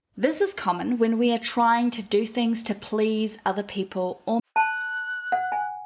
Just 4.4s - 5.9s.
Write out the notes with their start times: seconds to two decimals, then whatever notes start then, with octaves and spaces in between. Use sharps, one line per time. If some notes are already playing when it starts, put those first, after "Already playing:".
4.56 A5 F#6
5.32 F#5
5.52 G#5